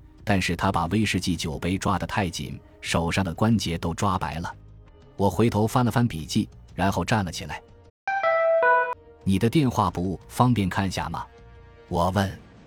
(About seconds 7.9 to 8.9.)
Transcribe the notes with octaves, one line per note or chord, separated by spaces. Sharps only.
G5
E5
B4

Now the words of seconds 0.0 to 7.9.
但是他把威士忌酒杯抓得太紧，手上的关节都抓白了。我回头翻了翻笔记，然后站了起来。